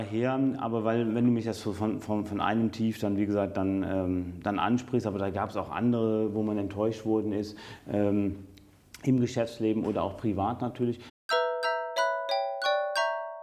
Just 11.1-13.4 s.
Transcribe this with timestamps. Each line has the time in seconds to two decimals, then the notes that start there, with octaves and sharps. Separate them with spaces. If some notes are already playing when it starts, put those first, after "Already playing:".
11.29 B4 E5 A#5 E6 G6
11.63 E5 A#5 E6 G6
11.96 C#5 E5 B5 F#6
12.29 C#5 E5 G5
12.62 D5 G5 C#6 F#6
12.96 E5 A#5 C#6 G6